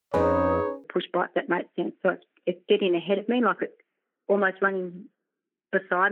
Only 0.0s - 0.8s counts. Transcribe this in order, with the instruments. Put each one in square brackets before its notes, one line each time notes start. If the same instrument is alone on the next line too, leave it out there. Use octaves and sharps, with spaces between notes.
[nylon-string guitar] F2 C4 [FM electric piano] C#4 G#4 B4 [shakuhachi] D#4 [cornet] C#5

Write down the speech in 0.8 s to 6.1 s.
push bike. That makes sense. So it's, it's getting ahead of me, like it's almost running beside